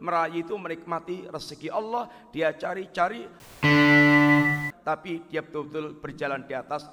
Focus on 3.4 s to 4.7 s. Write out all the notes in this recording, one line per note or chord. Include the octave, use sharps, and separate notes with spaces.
D3 B6